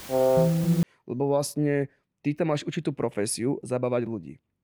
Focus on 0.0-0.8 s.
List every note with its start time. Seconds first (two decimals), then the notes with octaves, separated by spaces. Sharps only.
0.10 C3
0.37 E3
0.63 F3